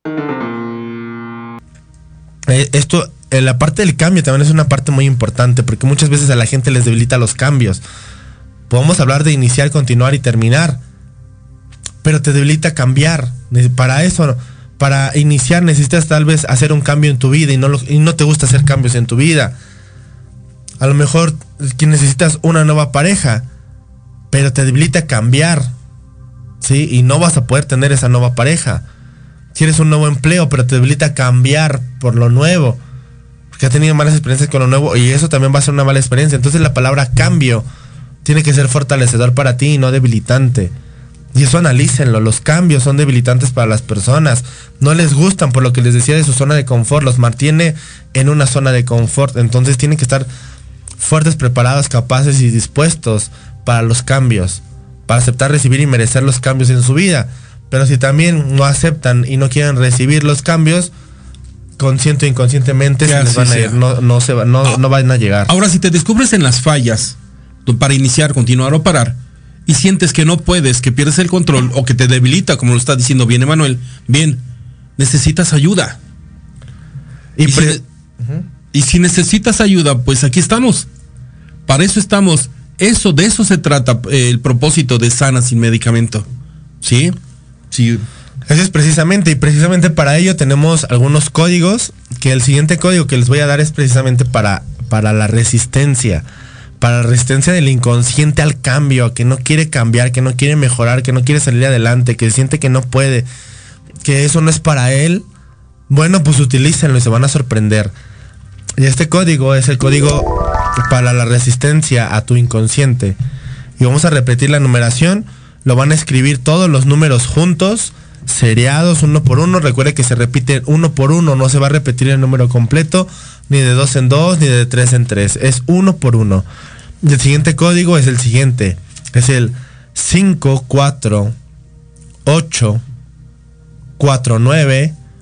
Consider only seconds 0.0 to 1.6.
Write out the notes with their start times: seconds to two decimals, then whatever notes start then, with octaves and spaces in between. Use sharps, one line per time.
0.05 D#3
0.17 D3
0.29 C3
0.40 A#2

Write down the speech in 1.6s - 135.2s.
eh, esto, eh, la parte del cambio también es una parte muy importante, porque muchas veces a la gente les debilita los cambios. Podemos hablar de iniciar, continuar y terminar. Pero te debilita cambiar. Para eso, para iniciar necesitas tal vez hacer un cambio en tu vida y no, lo- y no te gusta hacer cambios en tu vida. A lo mejor que necesitas una nueva pareja, pero te debilita cambiar. ¿Sí? Y no vas a poder tener esa nueva pareja. Quieres un nuevo empleo, pero te debilita cambiar por lo nuevo. Porque has tenido malas experiencias con lo nuevo y eso también va a ser una mala experiencia. Entonces la palabra cambio tiene que ser fortalecedor para ti y no debilitante. Y eso analícenlo, los cambios son debilitantes para las personas. No les gustan por lo que les decía de su zona de confort, los mantiene en una zona de confort. Entonces tienen que estar fuertes, preparados, capaces y dispuestos para los cambios, para aceptar, recibir y merecer los cambios en su vida. Pero si también no aceptan y no quieren recibir los cambios, consciente o inconscientemente se les van a ir, no, no, se va- no, no van a llegar. Ahora, si te descubres en las fallas para iniciar, continuar o parar, y sientes que no puedes, que pierdes el control o que te debilita, como lo está diciendo bien Emanuel, bien, necesitas ayuda. Y, Y, si, ne- y si necesitas ayuda, pues aquí estamos. Para eso estamos. Eso, de eso se trata eh, el propósito de Sana sin medicamento. ¿Sí? Sí. Eso es precisamente, y precisamente para ello tenemos algunos códigos, que el siguiente código que les voy a dar es precisamente para, para la resistencia, para resistencia del inconsciente al cambio, que no quiere cambiar, que no quiere mejorar, que no quiere salir adelante, que siente que no puede, que eso no es para él. Bueno, pues utilícenlo y se van a sorprender. Y este código es el código para la resistencia a tu inconsciente. Y vamos a repetir la numeración. Lo van a escribir todos los números juntos, seriados uno por uno. Recuerde que se repite uno por uno, no se va a repetir el número completo, ni de dos en dos, ni de tres en tres. Es uno por uno. El siguiente código es el siguiente. Es el 5, 4, 8, 4, 9,